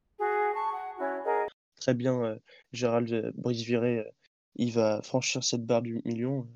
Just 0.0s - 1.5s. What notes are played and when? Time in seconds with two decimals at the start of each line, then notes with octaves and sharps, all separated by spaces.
0.19 F#4 G#4
0.54 A5 C#6
0.73 F#5
0.99 C#4 E4 F#4 C#5
1.25 G#4 A#4 D#5 F#5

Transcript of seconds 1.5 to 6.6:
très bien Gérald Brice-Viré, il va franchir cette barre du million.